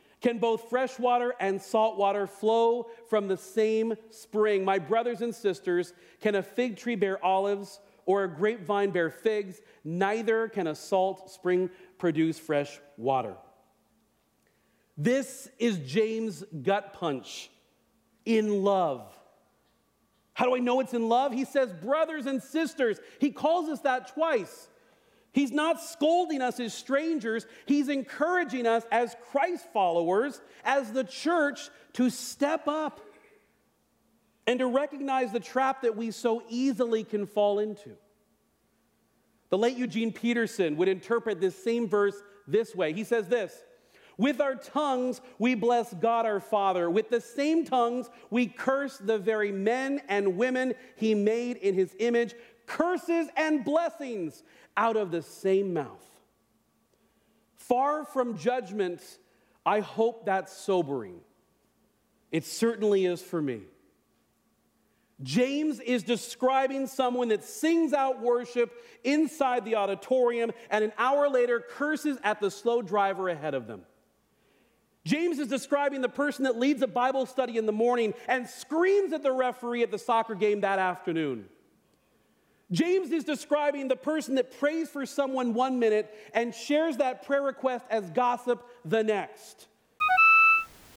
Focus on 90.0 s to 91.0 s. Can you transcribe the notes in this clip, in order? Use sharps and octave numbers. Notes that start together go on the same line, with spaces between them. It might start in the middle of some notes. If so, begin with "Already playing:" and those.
D#6
F#5
E6